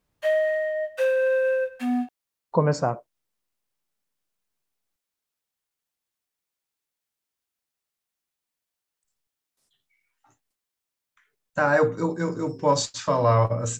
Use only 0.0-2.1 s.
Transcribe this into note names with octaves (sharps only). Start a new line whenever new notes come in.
D#5
C5
B3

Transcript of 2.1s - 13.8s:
começar. Tá, eu, eu, eu posso falar,